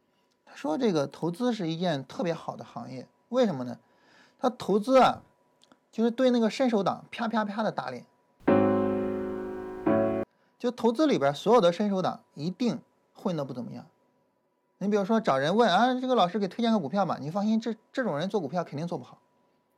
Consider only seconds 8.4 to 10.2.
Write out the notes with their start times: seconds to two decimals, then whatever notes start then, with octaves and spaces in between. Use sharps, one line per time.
8.48 G#2 F#3 C4
9.86 A2 F#3 C#4 F#4